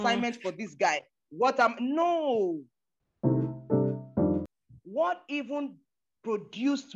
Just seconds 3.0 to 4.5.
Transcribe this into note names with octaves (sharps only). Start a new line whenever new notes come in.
C2 C3 D#3 A3
C3 G3 D4 A4
F2 D#3 G3 D4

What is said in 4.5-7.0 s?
What even produced